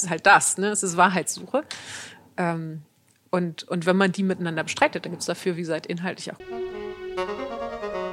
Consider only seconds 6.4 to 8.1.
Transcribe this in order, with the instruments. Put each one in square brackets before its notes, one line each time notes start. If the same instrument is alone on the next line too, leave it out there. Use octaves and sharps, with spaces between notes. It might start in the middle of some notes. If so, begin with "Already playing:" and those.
Already playing: [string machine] F#4
[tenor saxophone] A#3
G#3
[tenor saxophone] F#3 [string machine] C#5
[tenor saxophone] G#3
C4
A#3
[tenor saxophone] A#3 [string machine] D#5
[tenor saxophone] A#3
G#3
F#3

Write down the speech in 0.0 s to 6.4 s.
ist halt das, ne? Es ist Wahrheitssuche. Ähm, und, und wenn man die miteinander bestreitet, dann gibt es dafür, wie gesagt, inhaltlich auch